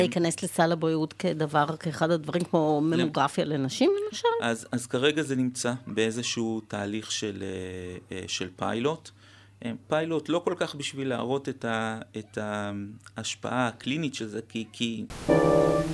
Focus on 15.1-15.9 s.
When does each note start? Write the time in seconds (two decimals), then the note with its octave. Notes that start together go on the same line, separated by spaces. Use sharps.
15.28 C#2 D#3 E3 D5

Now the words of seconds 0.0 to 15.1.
ייכנס לסל הבריאות כדבר, כאחד הדברים כמו ממוגרפיה לנשים למשל? אז, אז כרגע זה נמצא באיזשהו תהליך של, אה, אה, של פיילוט. פיילוט לא כל כך בשביל להראות את, ה, את ההשפעה הקלינית של זה, כי, כי,